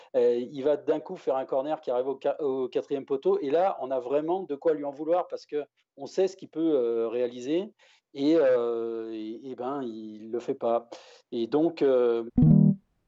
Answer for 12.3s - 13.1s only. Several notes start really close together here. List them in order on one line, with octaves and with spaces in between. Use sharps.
B3 D#3 A#3 G3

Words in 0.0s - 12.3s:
il va d'un coup faire un corner qui arrive au, quatrième poteau, et là, on a vraiment de quoi lui en vouloir parce que on sait ce qu'il peut réaliser, et, et, ben, il le fait pas. Et donc,